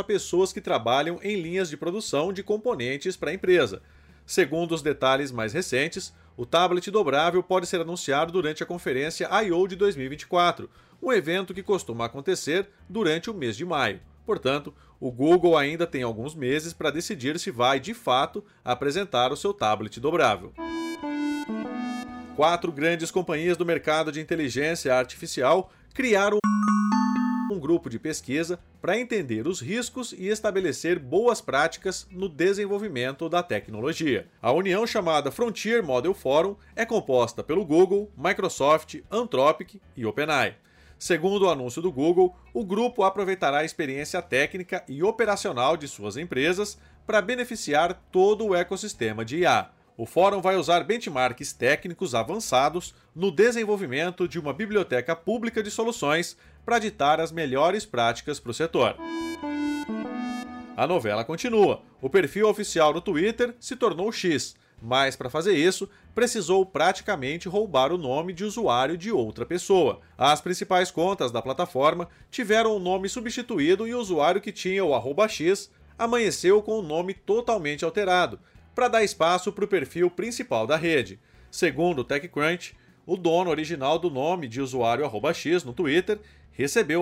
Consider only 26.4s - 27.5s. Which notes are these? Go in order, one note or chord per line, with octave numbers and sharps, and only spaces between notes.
G#3 C#6
D#6
G#3 C#6
B3 A5
B3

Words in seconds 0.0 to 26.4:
pessoas que trabalham em linhas de produção de componentes para a empresa. Segundo os detalhes mais recentes, o tablet dobrável pode ser anunciado durante a conferência I/O de 2024, um evento que costuma acontecer durante o mês de maio. Portanto, o Google ainda tem alguns meses para decidir se vai de fato apresentar o seu tablet dobrável. Quatro grandes companhias do mercado de inteligência artificial criaram